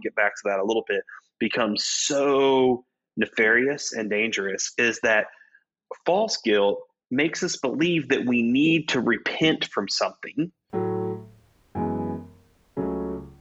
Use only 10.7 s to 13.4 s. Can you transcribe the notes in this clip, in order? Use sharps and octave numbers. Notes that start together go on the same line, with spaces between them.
A2 F#3 A3
F#2 E3 G#3 B3
C#2 C#3 F#3 A3 C#4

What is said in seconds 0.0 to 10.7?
get back to that a little bit becomes so nefarious and dangerous is that false guilt makes us believe that we need to repent from something,